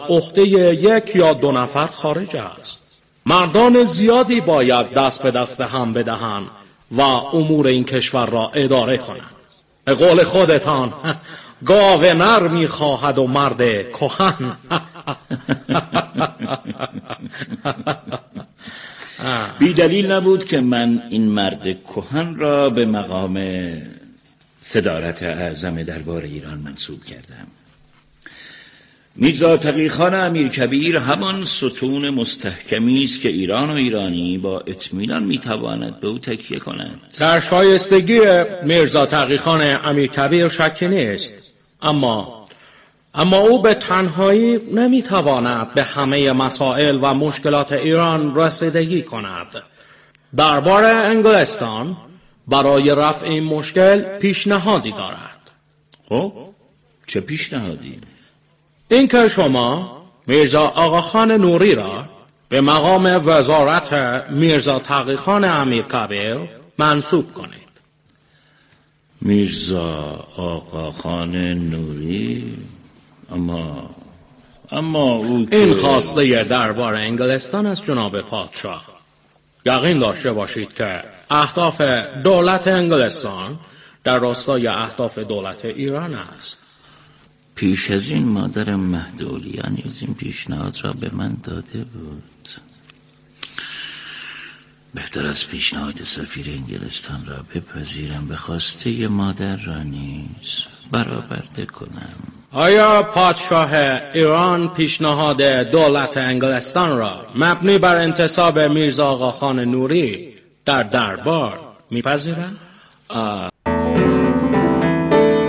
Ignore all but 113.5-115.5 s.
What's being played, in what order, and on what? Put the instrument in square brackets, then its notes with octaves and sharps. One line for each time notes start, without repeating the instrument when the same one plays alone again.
[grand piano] E2 [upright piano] A3
[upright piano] B3
[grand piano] D3 F#3
[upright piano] C4
[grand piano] E2 [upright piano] B3
[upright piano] C4
[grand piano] D3 G3
[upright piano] E4
[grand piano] E3
A3 D4 A4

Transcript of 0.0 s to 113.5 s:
عهده یک یا دو نفر خارج است. مردان زیادی باید دست به دست هم بدهند و امور این کشور را اداره کنند. به قول خودتان گاو نر می‌خواهد و مرد کهن. بی دلیل نبود که من این مرد کهن را به مقام صدارت اعظم دربار ایران منصوب کردم. میرزا تقیخان امیر کبیر همان ستون مستحکمی است که ایران و ایرانی با اطمینان می‌تواند به او تکیه کند. در شایستگی میرزا تقیخان امیر کبیر شکی نیست اما اما او به تنهایی نمی‌تواند به همه مسائل و مشکلات ایران رسیدگی کند. دربار انگلستان برای رفع این مشکل پیشنهادی دارد. خب چه پیشنهادی؟ اینکه شما میرزا آقاخان نوری را به مقام وزارت میرزا تقیخان امیر کبیر منصوب کنید. میرزا آقاخان نوری؟ اما اما او که این خواسته دربار انگلستان از جناب پادشاه. یقین داشته باشید که اهداف دولت انگلستان در راستای اهداف دولت ایران است. پیش از این مادر مهدولیا نیز این پیشنهاد را به من داده بود. بهتر از پیشنهاد سفیر انگلستان را بپذیرم به خواسته مادر را نیز برآورده کنم. آیا پادشاه ایران پیشنهاد دولت انگلستان را مبنی بر انتصاب میرزا آقاخان نوری در دربار میپذیرند؟